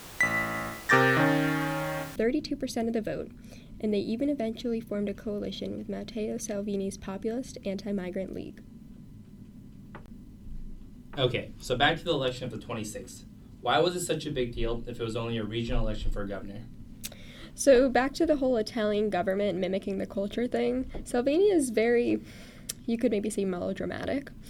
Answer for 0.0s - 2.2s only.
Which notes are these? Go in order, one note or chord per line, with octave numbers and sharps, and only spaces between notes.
A1 B6
C3 A#4 D6 G6 A6 A#6
D#3 C#4